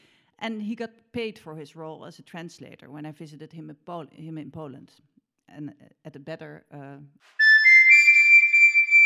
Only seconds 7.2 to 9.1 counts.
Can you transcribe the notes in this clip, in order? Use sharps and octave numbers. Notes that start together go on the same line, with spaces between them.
A6
C7
D7
D7
D7
D7